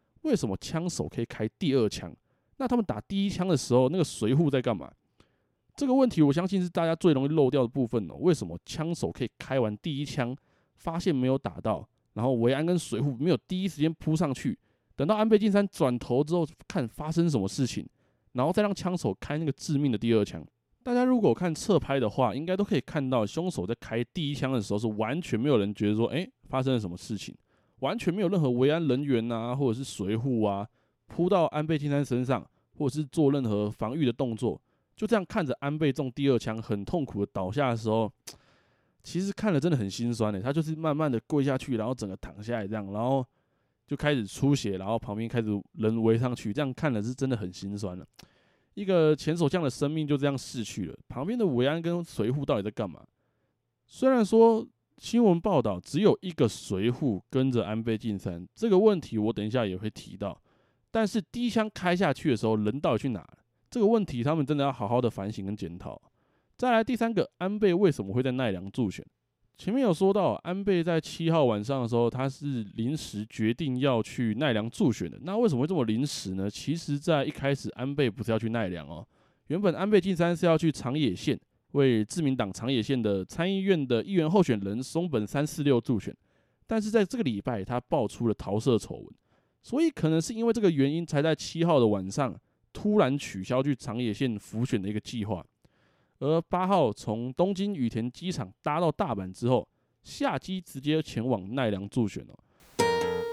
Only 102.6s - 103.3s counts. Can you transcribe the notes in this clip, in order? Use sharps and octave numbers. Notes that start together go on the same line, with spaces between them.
F2 A#4
F2